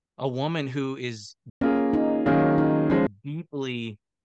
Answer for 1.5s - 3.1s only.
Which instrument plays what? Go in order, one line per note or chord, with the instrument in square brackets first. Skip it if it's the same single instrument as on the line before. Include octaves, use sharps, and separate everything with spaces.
[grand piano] A#3 F4 G#4 [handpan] C#4
[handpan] D#4
[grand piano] D#3 F#3 A#3 F4 G#4 [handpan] C#4
[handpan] D#4
[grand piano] F3 G#3 [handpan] C#4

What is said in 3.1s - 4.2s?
deeply